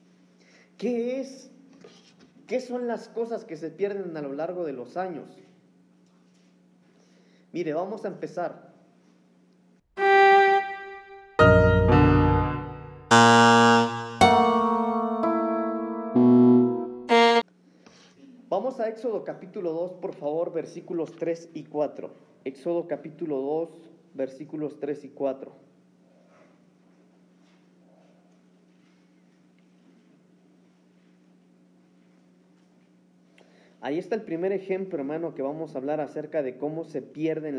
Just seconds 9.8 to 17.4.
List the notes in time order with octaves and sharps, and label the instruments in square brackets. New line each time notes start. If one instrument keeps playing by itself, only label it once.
[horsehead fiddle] G4
[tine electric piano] A#1 F#2 A#4 [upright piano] D#5 F6
[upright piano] B2 D3
[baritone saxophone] A#2
[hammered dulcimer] A3 A#3 [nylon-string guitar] F#5
[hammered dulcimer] E4
[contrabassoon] B2
[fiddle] A#3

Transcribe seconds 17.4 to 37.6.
Vamos a Éxodo capítulo 2, por favor, versículos 3 y 4. Éxodo capítulo 2, versículos 3 y 4. Ahí está el primer ejemplo, hermano, que vamos a hablar acerca de cómo se pierden